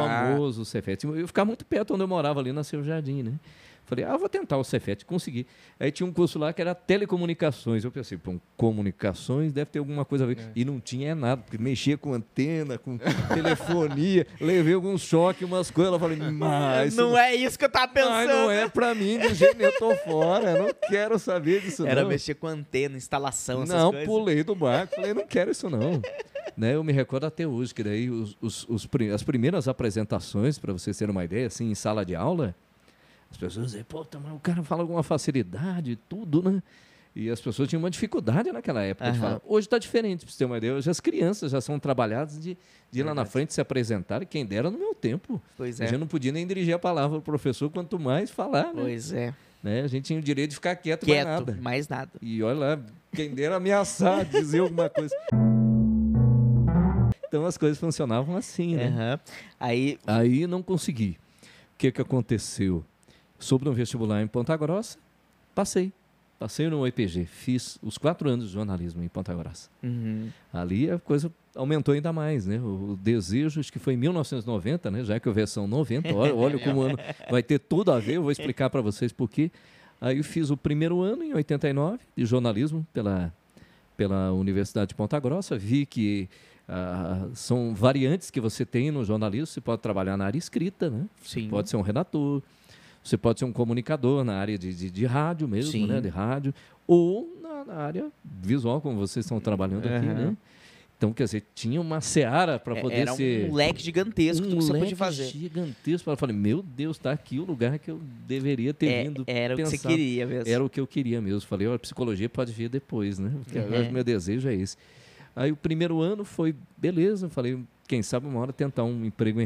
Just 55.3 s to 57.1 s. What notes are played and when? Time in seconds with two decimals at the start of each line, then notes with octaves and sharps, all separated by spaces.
55.31 B2 A3
55.74 C#2
56.14 B2
56.56 C#2
56.67 E3
56.75 F3
56.82 F#3
56.90 G3
56.97 A#2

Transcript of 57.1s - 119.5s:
Então as coisas funcionavam assim, né? Aham. Aí, Aí não consegui. O que, que aconteceu? Soube no vestibular em Ponta Grossa, passei. Passei no IPG, fiz os quatro anos de jornalismo em Ponta Grossa. uhum, Ali a coisa aumentou ainda mais, né? O desejo, acho que foi em 1990, né? Já que a versão 90, olha, olha como ano vai ter tudo a ver, eu vou explicar para vocês por quê. Aí eu fiz o primeiro ano, em 89, de jornalismo pela, pela Universidade de Ponta Grossa. Vi que ah, são variantes que você tem no jornalismo. Você pode trabalhar na área escrita, né? sim. Pode ser um redator, você pode ser um comunicador na área de, de, de rádio mesmo, Sim. né? De rádio, ou na, na área visual, como vocês estão trabalhando aqui, Aham. né? Então, quer dizer, tinha uma seara para É, poder Era ser um leque gigantesco do que você leque podia fazer. gigantesco. Eu falei, meu Deus, está aqui o lugar que eu deveria ter É, vindo. era o que você pensar. queria mesmo. Era o que eu queria mesmo. Falei, olha, psicologia pode vir depois, né? Porque Uhum. agora meu desejo é esse. Aí o primeiro ano foi, beleza, falei, quem sabe uma hora tentar um emprego em